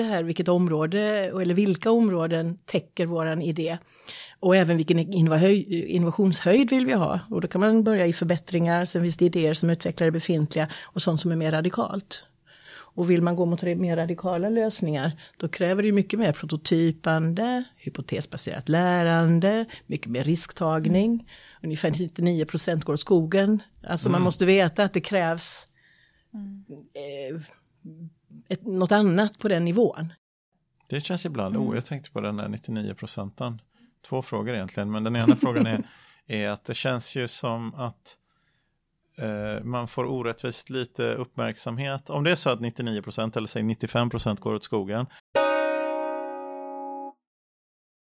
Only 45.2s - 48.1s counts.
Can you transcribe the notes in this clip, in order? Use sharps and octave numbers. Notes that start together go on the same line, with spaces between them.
C#4 D#4 F#4